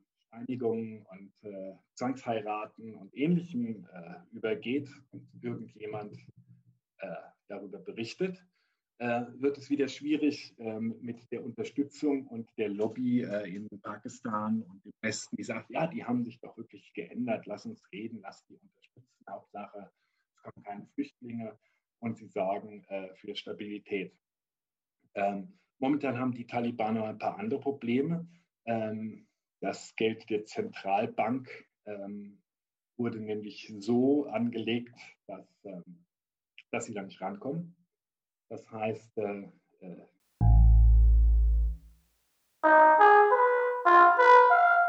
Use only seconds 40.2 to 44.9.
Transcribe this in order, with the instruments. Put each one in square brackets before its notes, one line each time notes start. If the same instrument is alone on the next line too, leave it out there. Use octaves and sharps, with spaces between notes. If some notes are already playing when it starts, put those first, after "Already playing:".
[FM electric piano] A1
[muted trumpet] D#4
G#4
B4
F4
B4
F5